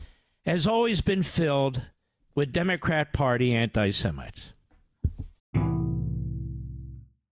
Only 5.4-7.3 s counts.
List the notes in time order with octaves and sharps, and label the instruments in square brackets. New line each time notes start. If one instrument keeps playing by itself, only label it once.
[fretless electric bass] C2 A2 E3 B3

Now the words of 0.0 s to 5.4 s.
has always been filled with Democrat Party anti Semites.